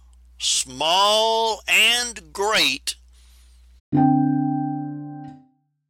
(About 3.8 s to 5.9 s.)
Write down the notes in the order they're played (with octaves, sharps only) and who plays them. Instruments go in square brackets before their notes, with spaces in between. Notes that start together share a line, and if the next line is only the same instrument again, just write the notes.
[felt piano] D3 C4 G5